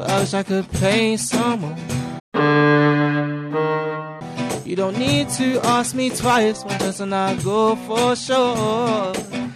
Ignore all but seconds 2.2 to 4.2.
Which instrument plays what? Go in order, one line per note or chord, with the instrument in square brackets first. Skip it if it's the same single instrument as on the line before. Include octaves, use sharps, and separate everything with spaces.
[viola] D3
D#3